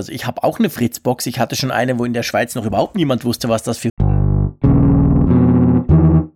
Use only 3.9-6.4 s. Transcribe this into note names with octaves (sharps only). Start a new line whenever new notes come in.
G1
D#1 A#1 C#3
F2 B2
E2 D#3 E3